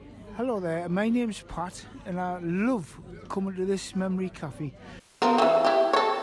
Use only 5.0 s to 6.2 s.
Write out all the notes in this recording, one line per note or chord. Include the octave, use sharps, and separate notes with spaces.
F3 B3 A#4
D#3 E3
E4 G4
A4 C#5